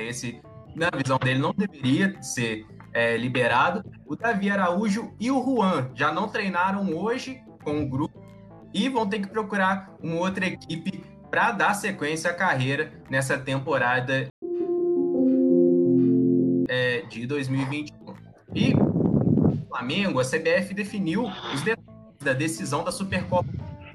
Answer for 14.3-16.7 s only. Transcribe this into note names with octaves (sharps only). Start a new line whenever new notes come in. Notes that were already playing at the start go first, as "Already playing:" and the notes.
F4
F4
F4
C#4
C4
F4
F3
F3
C3
A3
F3
F3